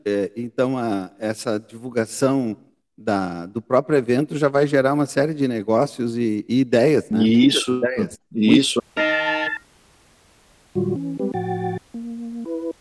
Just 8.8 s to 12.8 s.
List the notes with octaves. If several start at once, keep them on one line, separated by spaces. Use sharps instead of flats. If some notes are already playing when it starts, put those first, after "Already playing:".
D#4 A#4 D#5 A5 F6 A#6 C7
A2 D3 F#3 G3 F4 F#4
E3 C#4
G3 G#3 C4 G4 B4
A2 F3 F#4 F#5 G5 A6
A#3
E4 B4